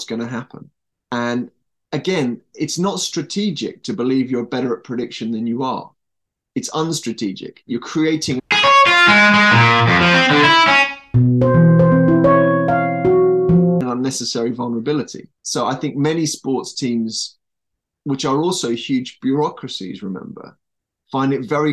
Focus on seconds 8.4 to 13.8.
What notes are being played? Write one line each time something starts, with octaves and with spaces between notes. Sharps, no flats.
G#4
C#5
F4
G#3
G#3
A#2
F2
F3
C4
D3
E4
C#4
B2
C5
E3
C5
C4
E4
C#5
F5
F#4
F3